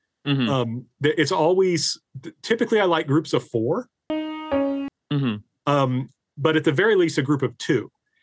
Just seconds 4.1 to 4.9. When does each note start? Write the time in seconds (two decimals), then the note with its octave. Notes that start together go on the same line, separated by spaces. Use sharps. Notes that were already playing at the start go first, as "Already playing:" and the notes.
Already playing: D#4
4.52 C#4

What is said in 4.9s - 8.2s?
mhm. um, but at the very least a group of two